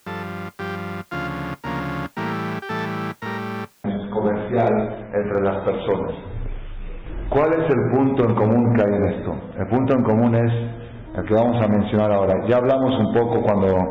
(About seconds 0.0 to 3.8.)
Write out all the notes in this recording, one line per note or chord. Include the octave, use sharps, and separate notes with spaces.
G2 F3 A4
G2 F3 G4
D2 C#3 F3 F4
D2 C#3 F3 A#3
A2 E3 G3 A#3
G4
A2 E3 G3 A4
A2 G3 A#4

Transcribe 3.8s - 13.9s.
comercial entre las personas. ¿Cuál es el punto en común que hay en esto? El punto en común es el que vamos a mencionar ahora. Ya hablamos un poco cuando